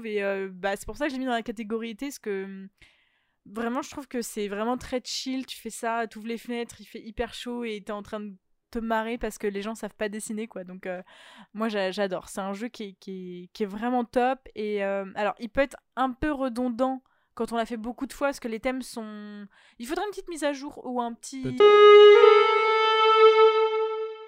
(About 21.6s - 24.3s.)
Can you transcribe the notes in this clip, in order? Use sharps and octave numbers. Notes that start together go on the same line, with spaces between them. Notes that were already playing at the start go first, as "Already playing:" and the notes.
Already playing: G#4
A#4
A4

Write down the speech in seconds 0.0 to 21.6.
Et euh, bah, c'est pour ça que j'ai mis dans la catégorie été, parce que hum, vraiment, je trouve que c'est vraiment très chill. Tu fais ça, tu ouvres les fenêtres, il fait hyper chaud et t'es en train de te marrer parce que les gens savent pas dessiner, quoi. Donc, euh, moi, j'a- j'adore. C'est un jeu qui est, qui est, qui est vraiment top. Et alors, il peut être un peu redondant quand on l'a fait beaucoup de fois, parce que les thèmes sont. Il faudrait une petite mise à jour ou un petit,